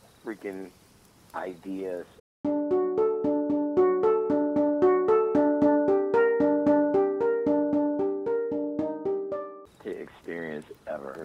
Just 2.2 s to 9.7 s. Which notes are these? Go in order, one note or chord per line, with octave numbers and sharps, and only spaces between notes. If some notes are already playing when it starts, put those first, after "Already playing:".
D4
F#4
A4
D4
D4
F#4
A4
D4
D4
F#4
A4
D4
D4
G4
A#4
D4
D4
G4
A#4
D4
D4
G4
A#4
D4
D#4
G4
D5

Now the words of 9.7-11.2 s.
to experience ever.